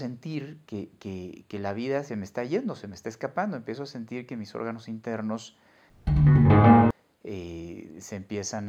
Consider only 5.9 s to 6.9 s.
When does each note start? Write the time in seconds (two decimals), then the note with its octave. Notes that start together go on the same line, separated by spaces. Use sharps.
6.07 D#3
6.16 D3
6.26 B2
6.35 A#2
6.45 F#2
6.50 G#2
6.64 A#2